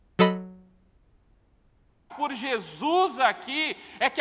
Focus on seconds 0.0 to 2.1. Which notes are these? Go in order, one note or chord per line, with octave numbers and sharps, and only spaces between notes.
F#3 A4 D#5 B5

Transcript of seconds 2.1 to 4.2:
por Jesus aqui é que